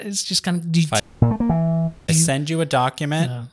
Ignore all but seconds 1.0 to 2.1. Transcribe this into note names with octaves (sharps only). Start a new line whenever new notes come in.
A#2
A3
A#3
E3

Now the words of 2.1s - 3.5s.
you- send you a document,